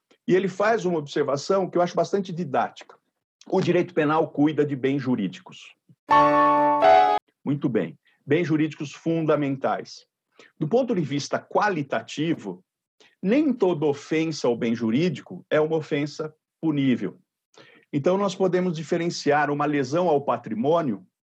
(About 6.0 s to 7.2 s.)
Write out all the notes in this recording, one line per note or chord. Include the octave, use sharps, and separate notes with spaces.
D3 A5 C#6
G#4 E5 F#5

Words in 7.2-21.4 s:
Muito bem. Bens jurídicos fundamentais. Do ponto de vista qualitativo, nem toda ofensa ao bem jurídico é uma ofensa punível. Então, nós podemos diferenciar uma lesão ao patrimônio,